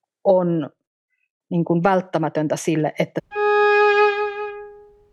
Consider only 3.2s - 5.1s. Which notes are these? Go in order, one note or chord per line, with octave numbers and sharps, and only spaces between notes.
G#4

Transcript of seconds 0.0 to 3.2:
on niin kuin välttämätöntä sille, että